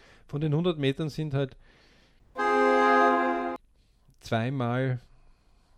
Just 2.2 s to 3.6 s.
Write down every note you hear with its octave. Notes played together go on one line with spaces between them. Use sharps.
C4 F4 G#4 C5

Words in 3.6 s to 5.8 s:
zweimal